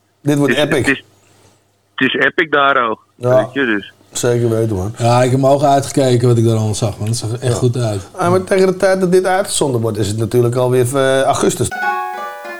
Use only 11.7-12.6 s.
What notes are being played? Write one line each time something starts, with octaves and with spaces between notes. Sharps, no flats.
F#5
F#4 G#5
B4 D5
F4